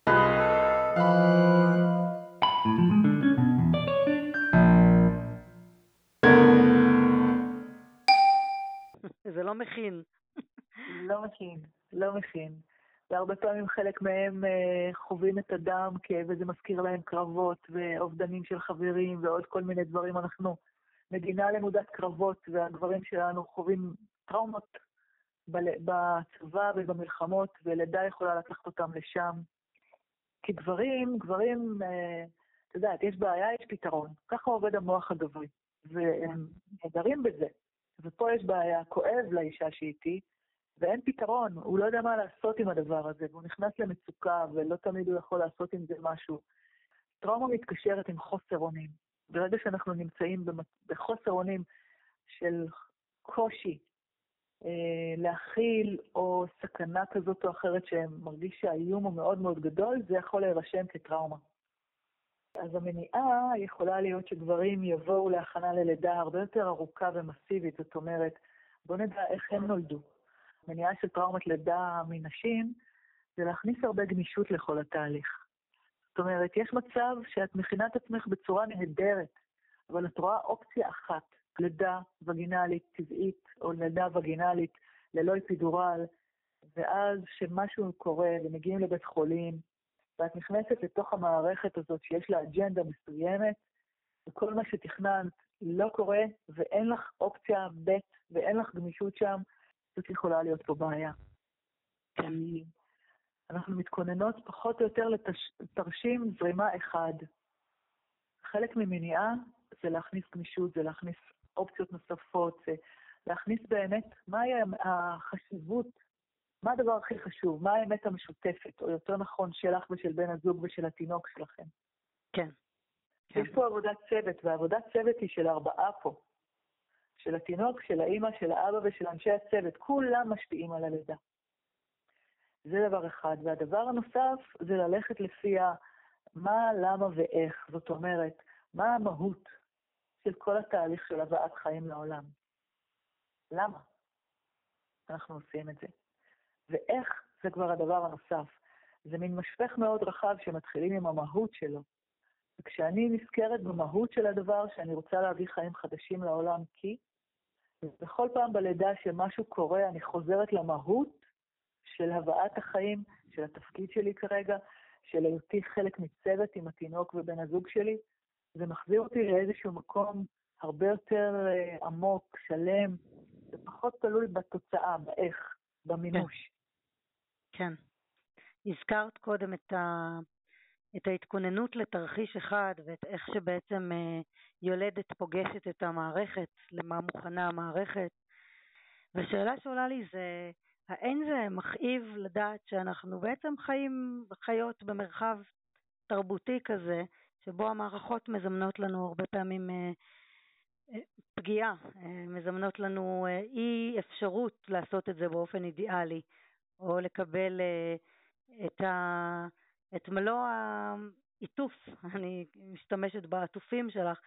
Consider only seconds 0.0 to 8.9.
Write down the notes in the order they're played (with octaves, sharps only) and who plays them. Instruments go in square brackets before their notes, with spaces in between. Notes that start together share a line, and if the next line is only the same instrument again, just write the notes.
[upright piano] C2 F4 G#4 [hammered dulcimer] B4 D#5
[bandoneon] A4
[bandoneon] E3 F#6 [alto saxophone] F3 [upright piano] F5 B5
[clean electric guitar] B5
A2
F3
G#3
D3
C#4
B2
E2
D5
C#5
D4
[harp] G6
A#1
[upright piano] F#1 D3 A3 B3 A#4 G#6
[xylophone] G5